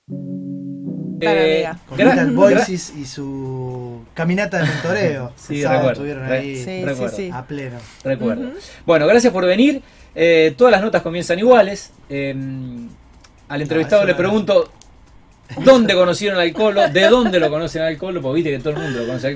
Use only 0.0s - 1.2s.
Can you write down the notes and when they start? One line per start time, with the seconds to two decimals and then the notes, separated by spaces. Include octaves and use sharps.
0.08 C#3 F#3 C#4
0.85 D#3 F#3 B3 D#4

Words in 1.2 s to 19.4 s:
Gran amiga. Con gran- Little gra- Voices y su caminata de mentoreo. Sí, recuerdo. estuvieron ahí Sí, sí, recuerdo. sí. a pleno. Recuerdo. Bueno, gracias por venir. Eh, todas las notas comienzan iguales. Eh, al entrevistado Ah, le pregunto dónde conocieron al Colo, de dónde lo conocen al Colo, porque viste que todo el mundo lo conoce al